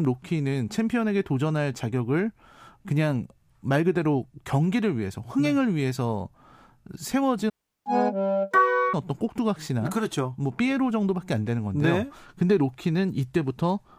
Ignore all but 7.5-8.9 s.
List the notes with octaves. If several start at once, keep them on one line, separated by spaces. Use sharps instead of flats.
G#3 B3 G#5
G3
F#4 B4